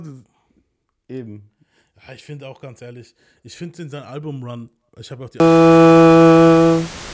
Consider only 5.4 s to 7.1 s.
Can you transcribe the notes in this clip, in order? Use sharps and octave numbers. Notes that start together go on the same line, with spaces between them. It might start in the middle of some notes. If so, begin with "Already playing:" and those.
Already playing: E3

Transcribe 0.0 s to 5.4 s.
Das, eben. Ja, ich finde auch ganz ehrlich, ich finde in seinem Album-Run, ich habe auch die